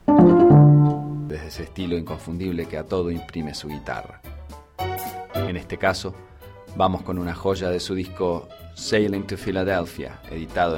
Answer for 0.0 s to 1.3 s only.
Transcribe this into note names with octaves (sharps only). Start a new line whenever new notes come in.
D4
F3
F4
F4
D3